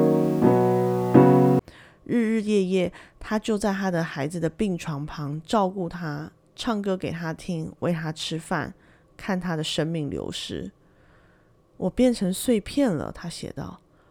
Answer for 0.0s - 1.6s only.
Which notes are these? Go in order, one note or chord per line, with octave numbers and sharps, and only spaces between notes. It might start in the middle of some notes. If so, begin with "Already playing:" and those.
Already playing: D#3 F#3 A#3 C#4
B2 F#3 B3
C#3 F#3 B3 F#4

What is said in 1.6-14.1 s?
日日夜夜，他就在他的孩子的病床旁照顾他，唱歌给他听，喂他吃饭，看他的生命流失。我变成碎片了，他写道